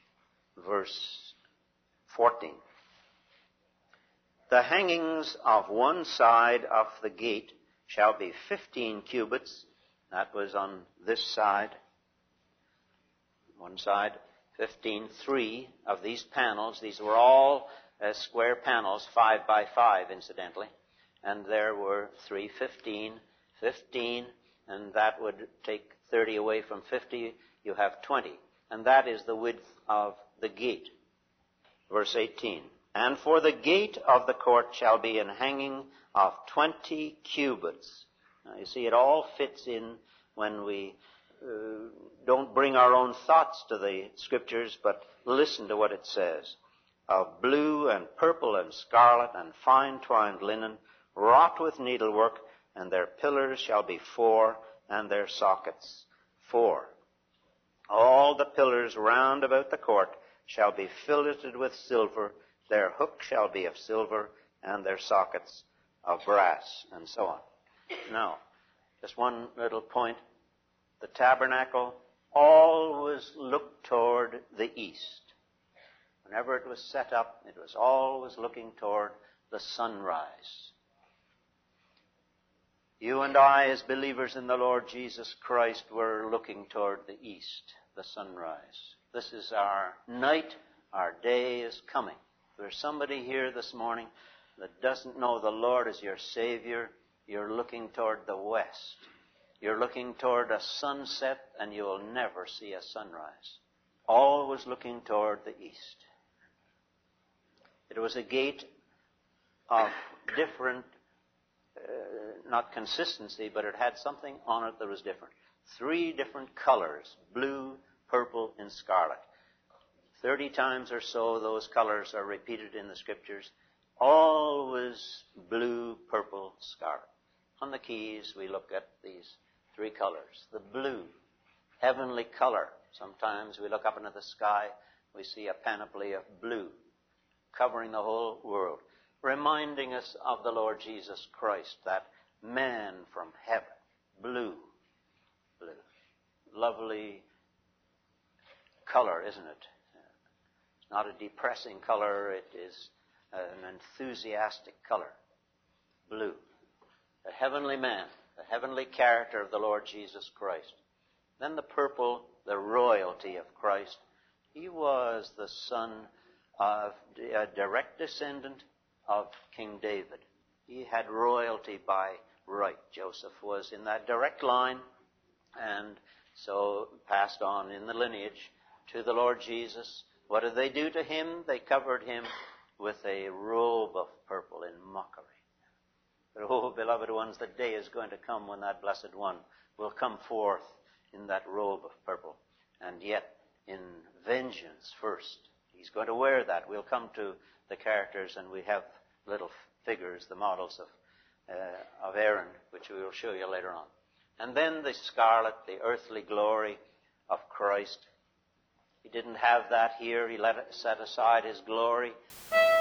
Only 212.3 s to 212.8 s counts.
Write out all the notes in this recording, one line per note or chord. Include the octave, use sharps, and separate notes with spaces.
E5